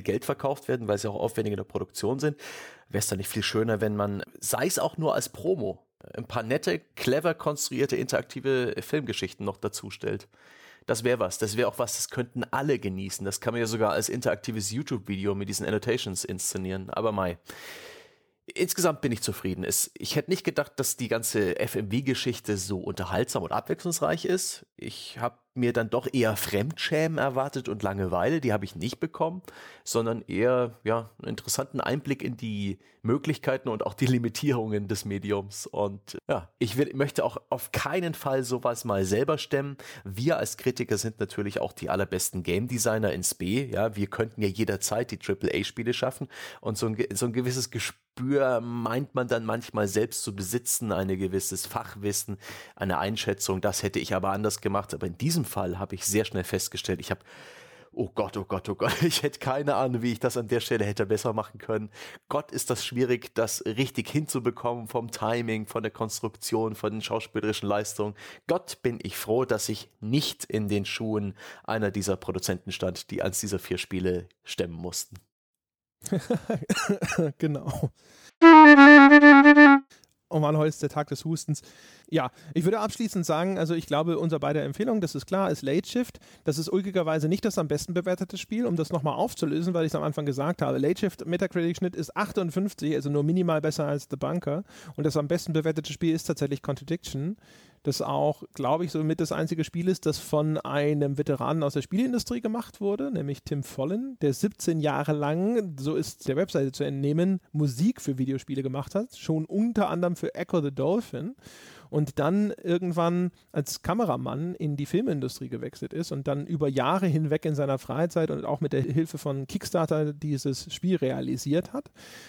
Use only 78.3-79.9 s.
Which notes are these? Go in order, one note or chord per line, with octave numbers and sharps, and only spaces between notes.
E4
D#4
D4
C#4
D4
C#4
D4
D4
C#4
D4
D4
C#4